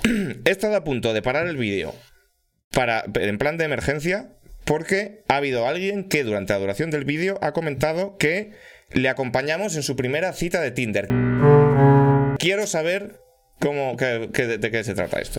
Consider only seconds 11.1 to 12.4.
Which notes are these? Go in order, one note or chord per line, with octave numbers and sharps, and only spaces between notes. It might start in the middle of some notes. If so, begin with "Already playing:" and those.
Already playing: B1 B2 G3
D3
C#3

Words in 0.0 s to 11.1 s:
he estado a punto de parar el vídeo para en plan de emergencia porque ha habido alguien que durante la duración del vídeo ha comentado que le acompañamos en su primera cita de Tinder.